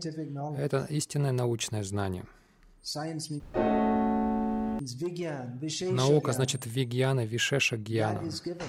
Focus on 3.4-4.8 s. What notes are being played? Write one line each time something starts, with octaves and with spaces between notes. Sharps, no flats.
A3 C#4 F#4 D#5